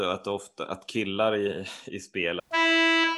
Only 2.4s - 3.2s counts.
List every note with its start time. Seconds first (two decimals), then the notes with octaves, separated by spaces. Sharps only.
2.53 E4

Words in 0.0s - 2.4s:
att, ofta, att killar i, i spel,